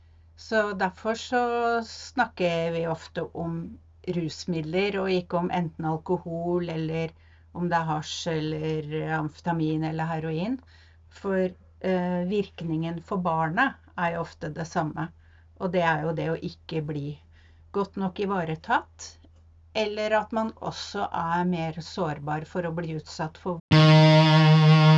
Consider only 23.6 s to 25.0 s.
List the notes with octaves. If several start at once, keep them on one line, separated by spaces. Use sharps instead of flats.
D#3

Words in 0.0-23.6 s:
Så derfor så snakker vi ofte om rusmidler, og ikke om enten alkohol eller om det er hasj eller amfetamin eller heroin. For eh, virkningen for barnet er jo ofte det samme. Og det er jo det å ikke bli godt nok ivaretatt. Eller at man også er mer sårbar for å bli utsatt for